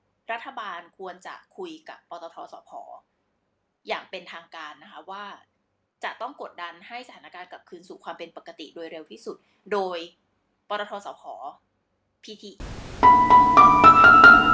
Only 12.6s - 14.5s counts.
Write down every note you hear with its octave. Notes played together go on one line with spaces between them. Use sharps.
B5
B5
D6
E6
F6
F6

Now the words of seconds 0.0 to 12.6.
รัฐบาลควรจะคุยกับปตทสพอย่างเป็นทางการนะคะว่าจะต้องกดดันให้สถานการณ์กลับคืนสู่ความเป็นปกติโดยเร็วที่สุดโดยปตทสพ PT